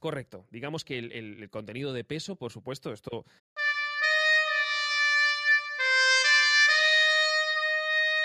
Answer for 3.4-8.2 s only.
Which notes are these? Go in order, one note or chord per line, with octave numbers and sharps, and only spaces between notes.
D5
D#5
D5
C5
D5
D#5
D#5